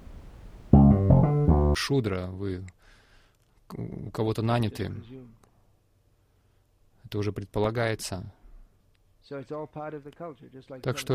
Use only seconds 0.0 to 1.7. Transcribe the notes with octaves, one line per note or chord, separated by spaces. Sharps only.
C#2
G2
F1
D3
D2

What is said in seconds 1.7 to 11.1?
шудра, вы у кого-то наняты. Это уже предполагается. Так что